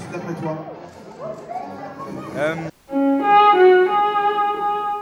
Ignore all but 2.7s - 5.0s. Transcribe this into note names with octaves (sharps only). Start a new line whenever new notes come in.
C#4
G#4
F#4
G#4
G#4